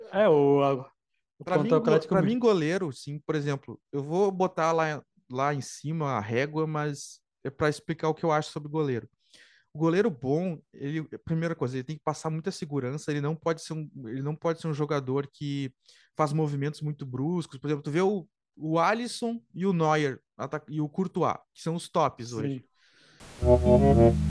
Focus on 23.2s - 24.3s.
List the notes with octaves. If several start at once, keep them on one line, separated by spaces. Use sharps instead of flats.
D#2 B2
B2
D#3 G#3
C#3
D#2 A#2